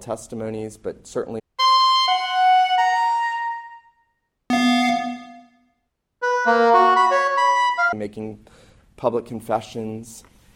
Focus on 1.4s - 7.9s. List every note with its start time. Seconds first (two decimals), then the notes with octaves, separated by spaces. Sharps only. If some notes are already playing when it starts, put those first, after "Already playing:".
1.59 C6
2.08 F#5
2.78 A#5
4.50 B3 F5
6.22 B4
6.46 A#3
6.74 F#4
6.96 B5
7.11 C#5
7.37 B5
7.78 F5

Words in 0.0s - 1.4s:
testimonies, but certainly